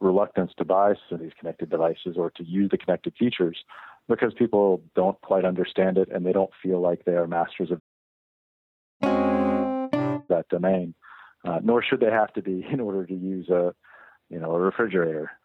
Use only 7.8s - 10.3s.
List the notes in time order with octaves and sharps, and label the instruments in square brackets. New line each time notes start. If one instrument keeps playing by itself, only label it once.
[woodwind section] E2 G#3 [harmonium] C4 [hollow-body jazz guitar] C#4 F#4
[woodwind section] A2 C3 [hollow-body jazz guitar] D4